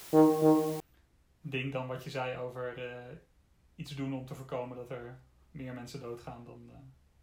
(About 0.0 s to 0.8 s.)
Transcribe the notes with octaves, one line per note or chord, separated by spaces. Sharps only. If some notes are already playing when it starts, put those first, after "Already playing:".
D#3
D#3